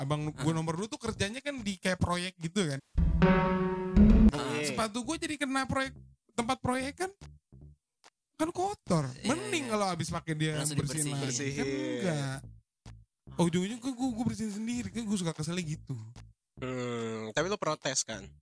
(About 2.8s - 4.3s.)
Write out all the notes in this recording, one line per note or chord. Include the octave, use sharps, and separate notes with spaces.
E3
F#3
G#3
A3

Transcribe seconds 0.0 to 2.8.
Abang gue nomor dua tuh kerjanya kan di kayak proyek gitu kan.